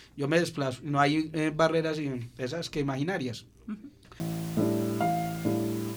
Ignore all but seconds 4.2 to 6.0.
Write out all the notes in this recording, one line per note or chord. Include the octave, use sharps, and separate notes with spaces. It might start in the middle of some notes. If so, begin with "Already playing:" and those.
Already playing: A1
A2 G3 D4
A1 F5
A2 G3 D4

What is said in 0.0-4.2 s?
Yo me desplazo. No hay eh, barreras esas que imaginarias.